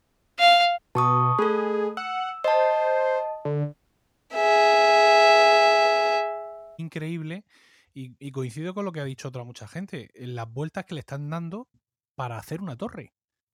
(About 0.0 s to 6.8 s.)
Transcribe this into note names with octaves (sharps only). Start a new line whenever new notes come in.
F5
B2 A5 C#6 D#6
A3 G#4 A4
F#5 E6
C5 D#5 A5
D3
G#4 E5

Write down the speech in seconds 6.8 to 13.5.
increíble y, y, coincido con lo que ha dicho otra mucha gente, en las vueltas que le están dando para hacer una torre,